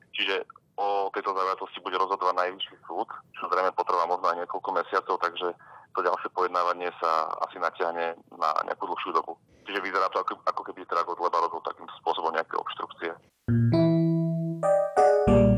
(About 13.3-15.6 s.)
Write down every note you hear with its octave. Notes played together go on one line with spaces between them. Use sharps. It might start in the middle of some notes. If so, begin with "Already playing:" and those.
A#2
E3 E4
D5 D#5 G5
G#4 D5 D#5 F#5
B1 A#2 G3 A#3 D5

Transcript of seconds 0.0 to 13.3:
Čiže o tejto zaujatosti bude rozhodovať najvyšší súd, čo zrejme potrvá možno aj niekoľko mesiacov, takže to ďalšie pojednávanie sa asi natiahne na nejakú dlhšiu dobu. Čiže vyzerá to, ako, ako keby teda Kotleba robil takýmto spôsobom nejaké obštrukcie.